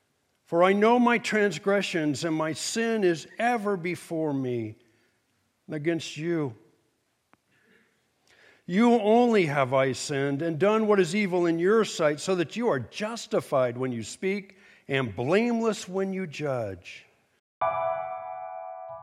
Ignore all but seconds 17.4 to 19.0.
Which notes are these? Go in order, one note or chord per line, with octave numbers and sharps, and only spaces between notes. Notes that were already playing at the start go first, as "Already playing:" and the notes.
E5 F#5 G#5 B5 D6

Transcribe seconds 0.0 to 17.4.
For I know my transgressions, and my sin is ever before me against you. You only have I sinned and done what is evil in your sight, so that you are justified when you speak and blameless when you judge.